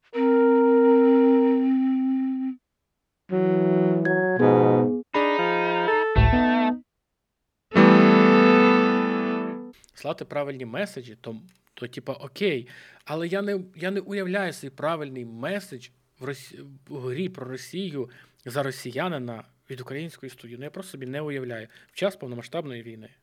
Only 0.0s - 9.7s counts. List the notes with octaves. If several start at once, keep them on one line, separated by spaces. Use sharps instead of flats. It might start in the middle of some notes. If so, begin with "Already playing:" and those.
C4 A#4
E3 F#3
F#3 G#6
G#2 B2 F3 B3 G#4
D4 D#4 G#4 B5
F3
A4
G#1 C#2 A2 A3
B3 D#4
E3 G3 A3 B3 A4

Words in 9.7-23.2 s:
слати правильні меседжі, то, то типа, окей. Але я не я не уявляю свій правильний меседж в, Росі... в грі про Росію за росіянина від української студії. Ну я просто собі не уявляю в час повномасштабної війни.